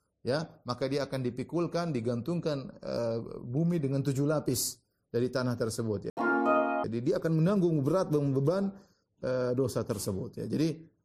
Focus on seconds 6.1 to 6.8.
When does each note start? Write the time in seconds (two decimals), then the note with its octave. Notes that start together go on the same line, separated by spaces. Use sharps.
6.17 A#3 C#4 F4 F5
6.45 D#5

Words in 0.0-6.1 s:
ya, maka dia akan dipikulkan, digantungkan uh, bumi dengan tujuh lapis dari tanah tersebut.